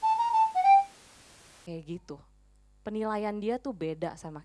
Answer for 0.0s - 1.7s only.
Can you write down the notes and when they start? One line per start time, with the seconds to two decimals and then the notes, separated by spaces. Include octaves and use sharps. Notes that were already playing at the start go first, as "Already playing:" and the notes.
0.03 A5
0.18 A#5
0.33 A5
0.55 F#5
0.63 G5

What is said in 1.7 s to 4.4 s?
kayak gitu. Penilaian dia tuh beda sama